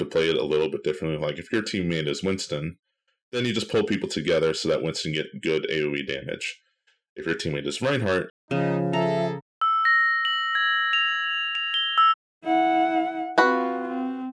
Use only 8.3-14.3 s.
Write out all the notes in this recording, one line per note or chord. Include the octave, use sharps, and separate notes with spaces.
C#3 F3 D#4
G#4 A4 E5 A#5
E6
A#6
F#7
G#6
F7
F7
G7
E6
E4 F#5
C4 F4 F#4 B4
C4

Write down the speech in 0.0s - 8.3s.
play it a little bit differently. Like if your teammate is Winston, then you just pull people together so that Winston get good AoE damage. If your teammate is Reinhardt,